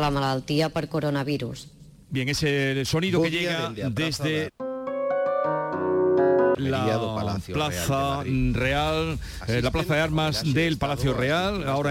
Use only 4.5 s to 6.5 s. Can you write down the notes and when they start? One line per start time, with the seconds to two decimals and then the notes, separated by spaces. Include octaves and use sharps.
4.60 C4
4.87 C#5
5.10 F#5
5.26 D5
5.44 D#3
5.72 F#2
6.17 C#3
6.38 B3